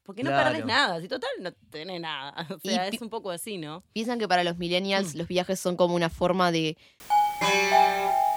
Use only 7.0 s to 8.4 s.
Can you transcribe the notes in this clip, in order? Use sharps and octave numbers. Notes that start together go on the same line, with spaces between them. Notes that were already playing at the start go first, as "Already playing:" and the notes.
G#5
F#3 G3 C7
E5 G5 G#5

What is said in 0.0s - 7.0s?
Porque no Claro. perdés nada. Si total no tenés nada. O sea, es un poco así, ¿no? Piensan que para los millennials Mm. los viajes son como una forma de,